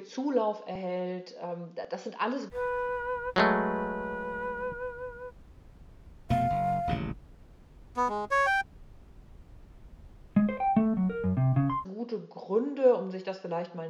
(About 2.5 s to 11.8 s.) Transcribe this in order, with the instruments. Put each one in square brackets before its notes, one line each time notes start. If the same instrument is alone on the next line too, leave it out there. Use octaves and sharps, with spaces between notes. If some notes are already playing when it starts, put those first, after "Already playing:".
[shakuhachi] B4
[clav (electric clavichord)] F#3 G#3 A3 [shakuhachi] B4
[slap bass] F1 B2 A3 [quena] F5
[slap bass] F#1
D#1 A1 C#3
[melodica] B3
G#3
C#5
G5
[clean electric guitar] G#3
C5
G5
A3
F#3
A#4
F#2
C3
C#3
C6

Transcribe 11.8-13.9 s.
gute Gründe, um sich das vielleicht mal